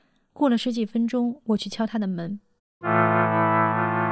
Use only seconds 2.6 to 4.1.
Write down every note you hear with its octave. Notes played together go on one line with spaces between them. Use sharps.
A2 E3 A3 F4
E4
F4